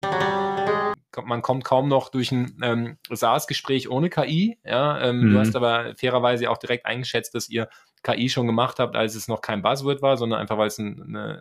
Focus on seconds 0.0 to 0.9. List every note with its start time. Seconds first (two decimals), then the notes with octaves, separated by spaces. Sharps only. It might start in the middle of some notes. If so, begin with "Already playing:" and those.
0.03 G3
0.12 F#3
0.20 G3
0.57 G3
0.67 G#3